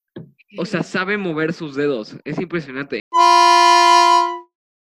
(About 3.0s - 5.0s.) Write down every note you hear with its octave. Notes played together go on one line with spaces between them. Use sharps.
F4 B5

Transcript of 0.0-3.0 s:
O sea, sabe mover sus dedos. Es impresionante.